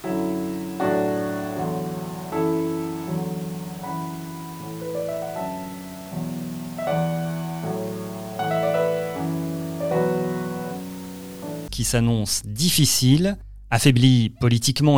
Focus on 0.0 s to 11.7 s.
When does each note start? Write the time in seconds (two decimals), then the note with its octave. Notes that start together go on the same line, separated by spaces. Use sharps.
0.04 F#2 D3 F#3 E4
0.80 A2 F#3 D4 F#4
1.56 E2 D3 F#3
2.31 F#2 E3 E4 A4
3.07 E2 D3 F#3
3.83 F#2 E3 F#5 B5
4.60 A2 E3
4.82 B4
4.95 D5
5.08 E5
5.22 F#5
5.35 F#2 D3 F#3 E5 A5
6.11 E2 B2 F#3
6.78 E5
6.87 E2 E3 D5 F#5
7.63 A2 F#3
8.39 A2 E3 F#5
8.51 E5
8.63 D5
8.74 B4 E5
9.15 F#2 E3
9.80 D5
9.91 E2 B2 F#3 F#4 B4
10.66 F#2 F#3
11.42 A2 E3 D4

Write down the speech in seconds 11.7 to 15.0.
qui s'annonce difficile, Affaibli politiquement